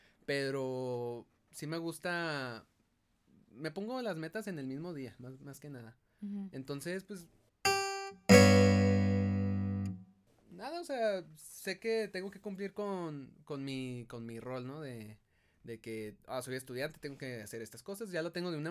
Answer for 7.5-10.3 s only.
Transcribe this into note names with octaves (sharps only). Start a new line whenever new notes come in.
G4
G2 B3 C#5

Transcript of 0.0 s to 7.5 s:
pero sí me gusta, me pongo las metas en el mismo día, más, más que nada. Entonces, pues,